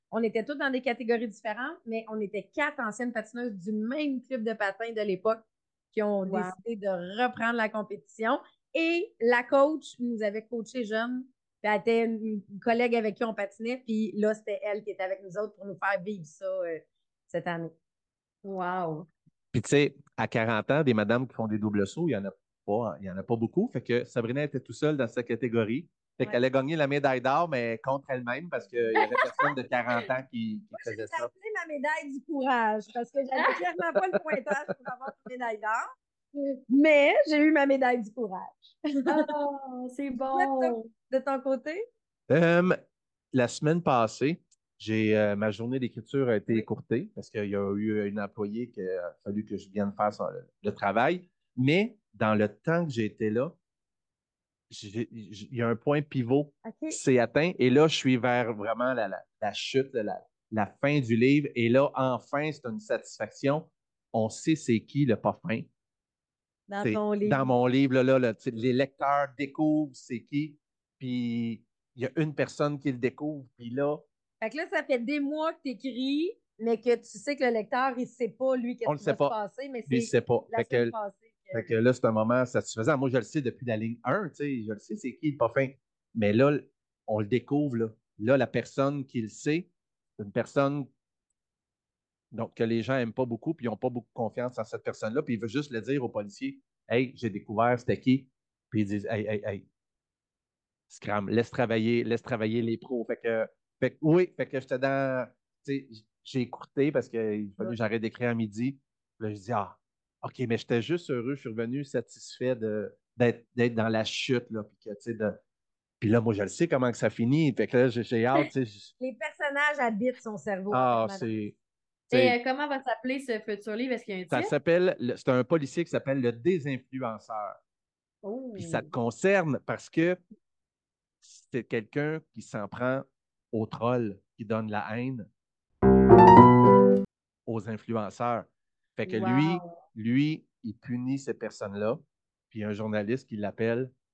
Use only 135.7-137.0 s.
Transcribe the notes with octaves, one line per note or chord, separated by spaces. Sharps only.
C2
A#2 F#3 A#3
A5
A#5
B2 B5
G3 B3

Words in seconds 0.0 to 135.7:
On était toutes dans des catégories différentes, mais on était quatre anciennes patineuses du même club de patin de l'époque qui ont décidé de reprendre la compétition. Et la coach nous avait coaché jeune. Puis elle était une, collègue avec qui on patinait. Puis là, c'était elle qui était avec nous autres pour nous faire vivre ça euh, cette année. Wow. Puis tu sais, à 40 ans, des madames qui font des doubles sauts, il n'y en a pas, il y en a pas beaucoup. Fait que Sabrina était tout seule dans sa catégorie. Fait qu'elle a gagné la médaille d'or, mais contre elle-même, parce qu'il y avait personne de 40 ans qui, faisait ça. J'ai ma médaille du courage, parce que j'avais clairement pas le pointage pour avoir une médaille d'or. Mais j'ai eu ma médaille du courage. Oh, c'est bon. De ton côté? Euh, la semaine passée, j'ai euh, ma journée d'écriture a été écourtée parce qu'il y a eu une employée qui a fallu que je vienne faire le, travail. Mais dans le temps que j'ai été là, il y a un point pivot qui s'est atteint. Et là, je suis vers vraiment la, chute, la, fin du livre. Et là, enfin, c'est une satisfaction. On sait c'est qui le pas fin. Dans ton livre. Dans mon livre, là, les lecteurs découvrent c'est qui. Puis il y a une personne qui le découvre. Puis là, fait que là, ça fait des mois que tu écris, mais que tu sais que le lecteur, il ne sait pas, lui, qu'est-ce qui va se passer, mais c'est sait pas. fait que, Fait que là, c'est un moment satisfaisant. Moi, je le sais depuis la ligne 1, tu sais, je le sais, c'est qui le pas fin. Mais là, on le découvre, là. Là, la personne qui le sait, c'est une personne Donc, que les gens n'aiment pas beaucoup, puis ils n'ont pas beaucoup de confiance en cette personne-là, puis il veut juste le dire aux policiers Hey, j'ai découvert, c'était qui Puis ils disent Hey, hey, hey, Scram, laisse travailler, laisse travailler les pros. Fait que, fait oui, fait que j'étais dans. J'ai écouté parce qu'il fallait que j'arrête d'écrire à midi. Là, je dis Ah, OK, mais j'étais juste heureux, je suis revenu satisfait d'être dans la chute, là, puis que, tu sais, de puis là, moi, je le sais comment que ça finit. Fait que là, j'ai hâte. Les personnages habitent son cerveau. Ah, c'est. Et euh, comment va s'appeler ce futur livre? Est-ce qu'il y a un titre? Ça s'appelle, c'est un policier qui s'appelle Le Désinfluenceur. Oh. Puis ça te concerne parce que c'est quelqu'un qui s'en prend aux trolls, qui donne la haine